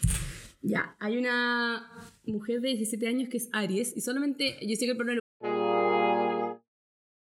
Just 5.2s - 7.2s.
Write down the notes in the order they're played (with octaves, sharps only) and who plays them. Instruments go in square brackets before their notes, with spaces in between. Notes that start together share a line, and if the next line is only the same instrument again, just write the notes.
[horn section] A#2 G3 A#3 G#4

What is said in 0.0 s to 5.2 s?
Ya, hay una mujer de 17 años que es Aries y solamente, yo sé que al no le